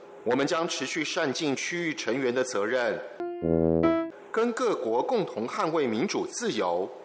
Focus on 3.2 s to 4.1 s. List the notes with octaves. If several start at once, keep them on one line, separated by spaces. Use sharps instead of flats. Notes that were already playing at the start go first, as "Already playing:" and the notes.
Already playing: F4
E2
E4